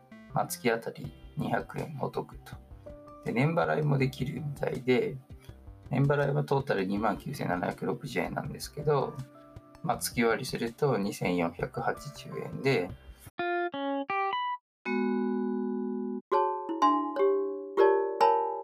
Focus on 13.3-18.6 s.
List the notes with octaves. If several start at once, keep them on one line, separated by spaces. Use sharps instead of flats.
F4
C#4
G4
B5
G#3 B3 F#4
F#4 G#4 C#5 A5
E4
D4 E5 G#5 C6
G4 C#5
F4 G4 A#4 C#5 D5 A5
A#4 C#5 E5 G#5 A5 B5